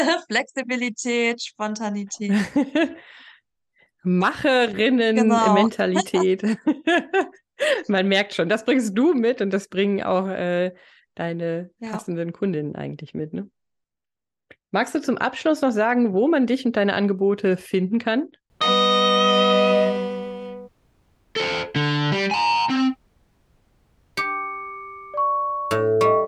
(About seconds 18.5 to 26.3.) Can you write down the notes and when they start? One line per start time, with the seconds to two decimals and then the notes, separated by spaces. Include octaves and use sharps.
18.61 G3 B3 D#5
21.36 A4 C5
21.76 D3
22.12 G3
22.31 G#5 A#5
22.70 C4
24.17 G4 D6 C#7
25.14 D5 C#6
25.71 A2
26.01 G3 D#5 C#6